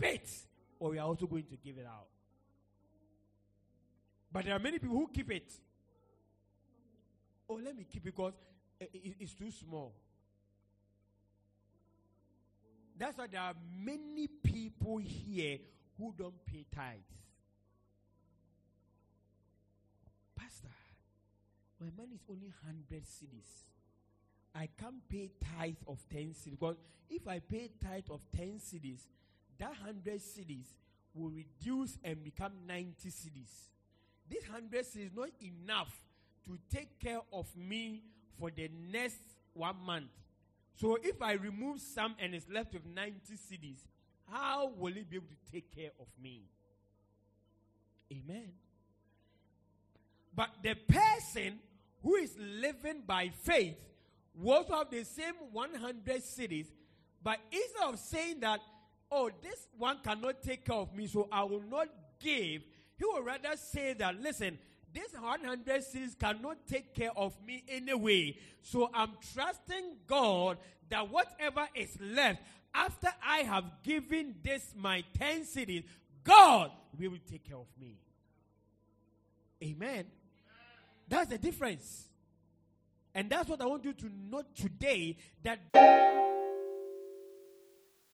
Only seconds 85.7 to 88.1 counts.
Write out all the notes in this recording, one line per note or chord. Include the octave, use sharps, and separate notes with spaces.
C#4 F4 G4 D#5 G5